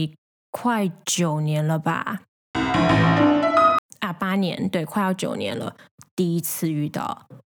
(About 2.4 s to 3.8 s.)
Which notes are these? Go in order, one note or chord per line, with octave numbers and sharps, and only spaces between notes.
C2
A#1
A1
D4
E5
D#6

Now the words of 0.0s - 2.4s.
快九年了吧？